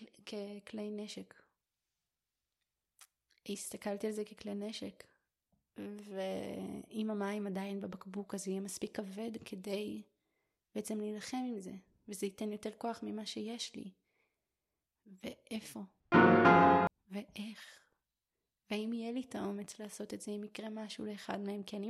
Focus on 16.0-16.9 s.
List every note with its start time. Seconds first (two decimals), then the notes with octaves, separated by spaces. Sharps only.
16.12 G#2 F#3 A#3 F4
16.45 F#2 F3 G#3 F4 G#4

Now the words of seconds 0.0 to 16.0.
ככלי נשק. הסתכלתי על זה ככלי נשק. ואם המים עדיין בבקבוק אז יהיה מספיק כבד כדי בעצם להילחם עם זה. וזה ייתן יותר כוח ממה שיש לי. ואיפה,